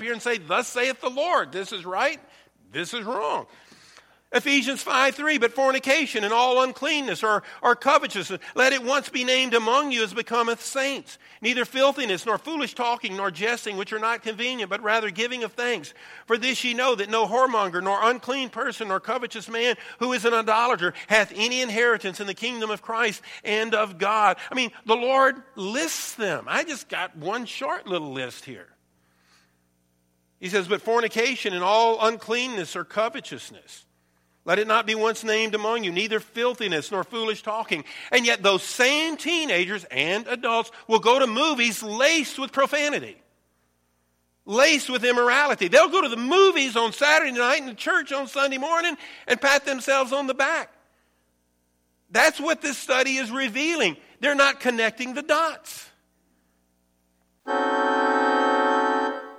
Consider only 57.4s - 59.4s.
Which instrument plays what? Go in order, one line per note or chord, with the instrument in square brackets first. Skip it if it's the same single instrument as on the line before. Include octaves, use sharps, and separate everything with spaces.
[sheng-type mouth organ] C4 C#4 D#4 F#4 A4 G6